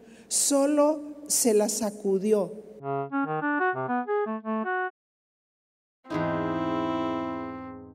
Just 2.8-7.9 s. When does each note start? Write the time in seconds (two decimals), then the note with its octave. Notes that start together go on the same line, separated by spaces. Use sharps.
2.81 C#3
3.12 C#4
3.26 D#3
3.42 D4
3.60 F#4
3.75 C3
3.88 B3
4.07 G#4
4.26 A3
4.43 A3
4.65 F#4
6.10 E2 G#2 C4 D#4 E4